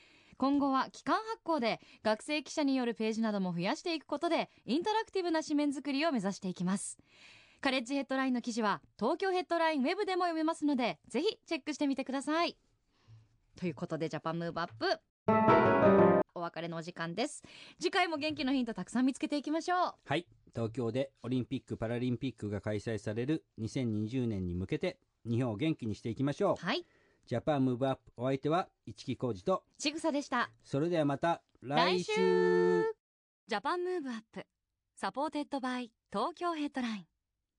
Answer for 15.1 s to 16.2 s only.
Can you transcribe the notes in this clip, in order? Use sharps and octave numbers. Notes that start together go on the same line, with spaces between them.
A3 E5
E4 F#4 A#4 B4
C#4
G3 D#4
F3